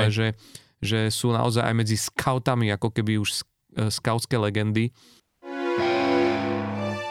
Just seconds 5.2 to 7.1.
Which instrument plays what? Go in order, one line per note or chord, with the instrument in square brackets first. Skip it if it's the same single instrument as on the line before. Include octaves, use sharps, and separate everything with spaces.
[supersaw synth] C#4 F4 B4
[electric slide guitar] G#2 E5 G5
[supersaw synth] D5 A5 D6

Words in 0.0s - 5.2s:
ale že, že sú naozaj aj medzi scoutami ako keby už uh, scoutské legendy.